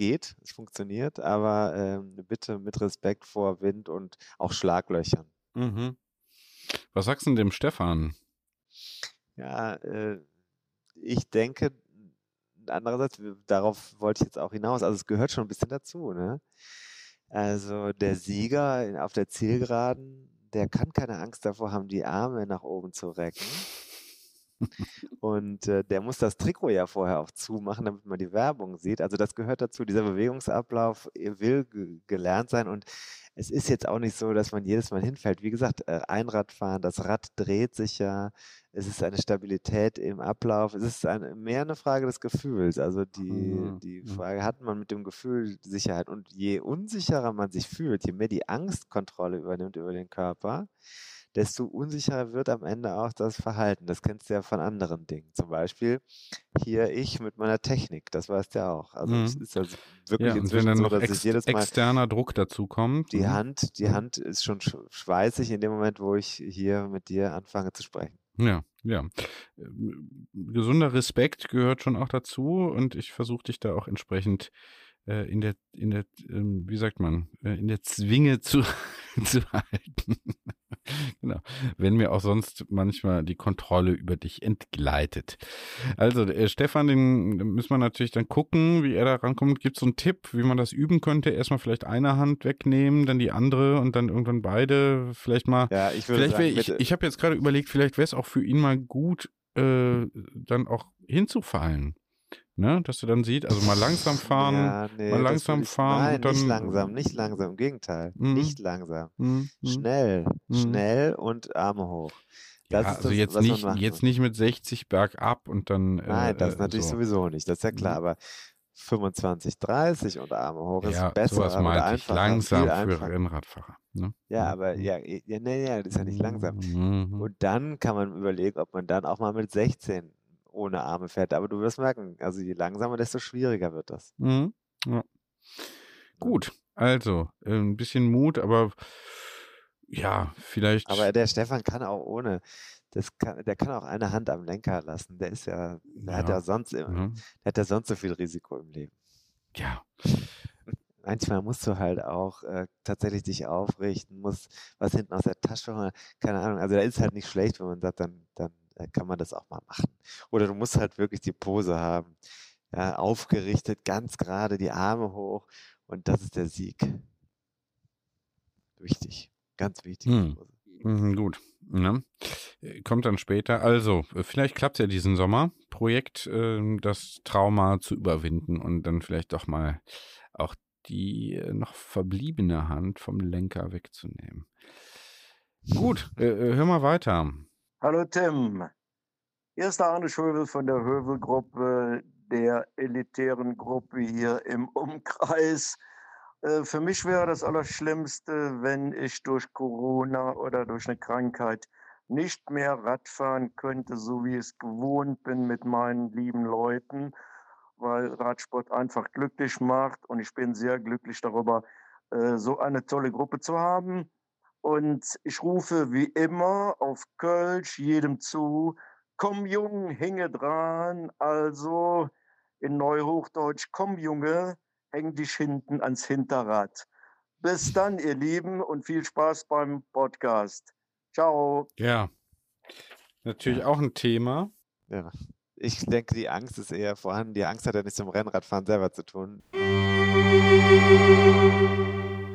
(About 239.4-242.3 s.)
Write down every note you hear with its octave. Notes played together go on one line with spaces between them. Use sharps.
G2 G4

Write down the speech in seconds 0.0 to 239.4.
geht, es funktioniert, aber äh, bitte mit Respekt vor Wind und auch Schlaglöchern. Mhm. Was sagst du denn dem Stefan? Ja, äh, ich denke, andererseits, darauf wollte ich jetzt auch hinaus. Also es gehört schon ein bisschen dazu, ne? Also der Sieger auf der Zielgeraden, der kann keine Angst davor haben, die Arme nach oben zu recken. Und äh, der muss das Trikot ja vorher auch zumachen, damit man die Werbung sieht. Also das gehört dazu. Dieser Bewegungsablauf will gelernt sein und es ist jetzt auch nicht so, dass man jedes Mal hinfällt. Wie gesagt, äh, Einradfahren, das Rad dreht sich ja. Es ist eine Stabilität im Ablauf. Es ist eine, mehr eine Frage des Gefühls. Also die, mhm. die mhm. Frage, hat man mit dem Gefühl Sicherheit? Und je unsicherer man sich fühlt, je mehr die Angst Kontrolle übernimmt über den Körper, desto unsicherer wird am Ende auch das Verhalten. Das kennst du ja von anderen Dingen. Zum Beispiel hier ich mit meiner Technik, das weißt du ja auch. Also mhm. es ist ja wirklich ja, inzwischen wenn dann so, dass ich jedes Mal externer Druck dazu kommt. Die mhm. Hand, die Hand ist schon schweißig in dem Moment, wo ich hier mit dir anfange zu sprechen. Ja, ja. Gesunder Respekt gehört schon auch dazu und ich versuche dich da auch entsprechend äh, in der, in der, ähm, wie sagt man, äh, in der Zwinge zu, zu halten. genau. Wenn mir auch sonst manchmal die Kontrolle über dich entgleitet. Also, äh, Stefan, den müssen wir natürlich dann gucken, wie er da rankommt. Gibt es so einen Tipp, wie man das üben könnte? Erstmal vielleicht eine Hand wegnehmen, dann die andere und dann irgendwann beide. Vielleicht mal. Ja, ich würde sagen, ich, ich habe jetzt gerade überlegt, vielleicht wäre es auch für ihn mal gut, äh, dann auch hinzufallen ne? Dass du dann siehst, also mal langsam fahren, ja, nee, mal langsam fahren nein, und dann. Nicht langsam, nicht langsam, im Gegenteil. Mhm. Nicht langsam. Mhm. Schnell, mhm. schnell und Arme hoch. Das ja, also das, jetzt nicht, jetzt nicht mit 60 bergab und dann. Äh, nein, das äh, natürlich so. sowieso nicht, das ist ja klar, mhm. aber 25, 30 und Arme hoch ist ja, besser sowas oder einfacher. Langsam für Rennradfahrer. Ne? Ja, aber ja, ja, nee, ja, das ist ja nicht langsam. Mhm. Und dann kann man überlegen, ob man dann auch mal mit 16 ohne Arme fährt. Aber du wirst merken, also je langsamer, desto schwieriger wird das. Mhm. Ja. Gut, also äh, ein bisschen Mut, aber ja, vielleicht. Aber der Stefan kann auch ohne. Das kann, der kann auch eine Hand am Lenker lassen. Der ist ja, der ja. hat ja sonst, immer, mhm. der hat ja sonst so viel Risiko im Leben. Ja. Manchmal musst du halt auch äh, tatsächlich dich aufrichten, musst was hinten aus der Tasche holen, keine Ahnung. Also da ist halt nicht schlecht, wenn man sagt, dann, dann kann man das auch mal machen. Oder du musst halt wirklich die Pose haben. Ja, aufgerichtet, ganz gerade, die Arme hoch und das ist der Sieg. Wichtig, ganz wichtig. Hm. Mhm, gut. Ne? Kommt dann später. Also, vielleicht klappt ja diesen Sommer. Projekt, äh, das Trauma zu überwinden und dann vielleicht doch mal auch die äh, noch verbliebene Hand vom Lenker wegzunehmen. Gut, äh, äh hör mal weiter. Hallo Tim, hier ist der Arne Schövel von der Hövel-Gruppe, der elitären Gruppe hier im Umkreis. Äh, für mich wäre das Allerschlimmste, wenn ich durch Corona oder durch eine Krankheit nicht mehr Radfahren könnte, so wie ich es gewohnt bin mit meinen lieben Leuten, weil Radsport einfach glücklich macht und ich bin sehr glücklich darüber, äh, so eine tolle Gruppe zu haben. Und ich rufe wie immer auf Kölsch jedem zu, komm Jung, hinge dran. Also in Neuhochdeutsch, komm Junge, häng dich hinten ans Hinterrad. Bis dann, ihr Lieben, und viel Spaß beim Podcast. Ciao. Ja, natürlich auch ein Thema. Ja. Ich denke, die Angst ist eher vorhanden. Die Angst hat ja nichts mit dem Rennradfahren selber zu tun.